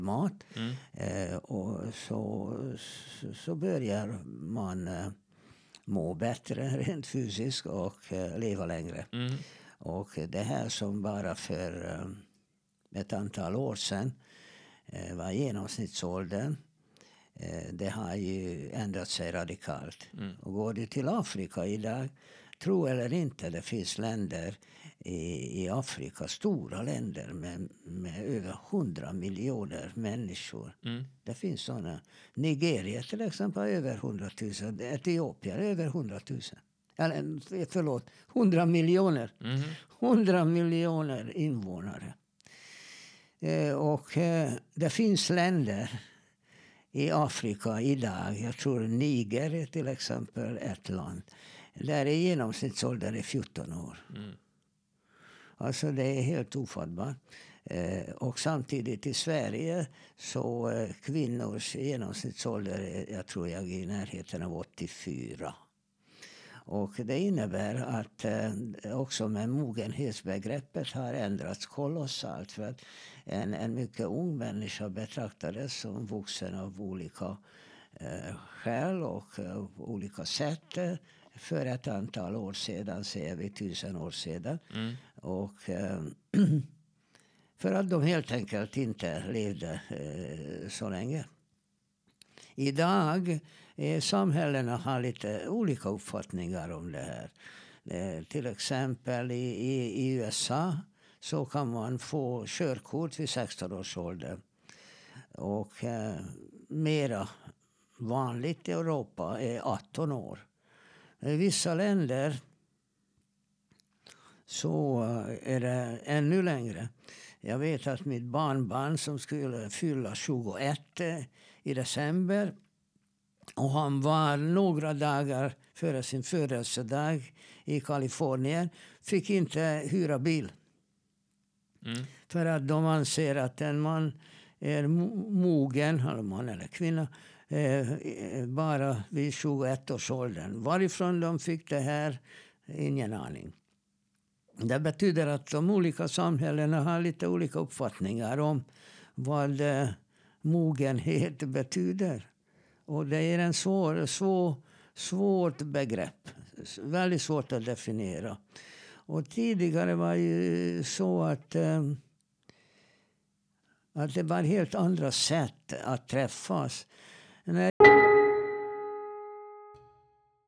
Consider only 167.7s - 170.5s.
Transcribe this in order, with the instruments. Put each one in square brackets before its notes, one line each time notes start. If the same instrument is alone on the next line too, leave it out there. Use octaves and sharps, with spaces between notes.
[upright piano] G#4 B6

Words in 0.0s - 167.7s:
mat mm. och så, så börjar man må bättre rent fysiskt och leva längre. Mm. Och det här som bara för ett antal år sedan eh, var genomsnittsåldern. Eh, det har ju ändrat sig radikalt. Mm. Och går du till Afrika idag, tro eller inte, det finns länder i, i Afrika, stora länder med, med över 100 miljoner människor. Mm. Det finns sådana. Nigeria till exempel har över 100 000. Etiopien över 100 000. Eller förlåt, 100 miljoner. Mm. 100 miljoner invånare. Eh, och eh, det finns länder i Afrika idag, jag tror Niger är till exempel ett land, där är genomsnittsåldern är 14 år. Mm. Alltså det är helt ofattbart. Eh, och samtidigt i Sverige så kvinnors genomsnittsålder är, jag tror jag, i närheten av 84. Och det innebär att eh, också med mogenhetsbegreppet har ändrats kolossalt. För att en, en mycket ung människa betraktades som vuxen av olika eh, skäl och eh, olika sätt eh, för ett antal år sedan, säger vi tusen år sedan. Mm. Och eh, för att de helt enkelt inte levde eh, så länge. Idag eh, samhällena har lite olika uppfattningar om det här. Eh, till exempel i, i, i, USA så kan man få körkort vid 16 års ålder. Och eh, mera vanligt i Europa är 18 år. I vissa länder så eh, är det ännu längre. Jag vet att mitt barnbarn som skulle fylla 21 eh, i december och han var några dagar före sin födelsedag i Kalifornien. Fick inte hyra bil. Mm. För att de anser att en man är mogen, eller man eller kvinna, eh, bara vid 21 års åldern. Varifrån de fick det här, ingen aning. Det betyder att de olika samhällena har lite olika uppfattningar om vad eh, mogenhet betyder. Och det är en svår, svår, svårt begrepp. Väldigt svårt att definiera. Och tidigare var det ju så att, eh, att det var helt andra sätt att träffas. När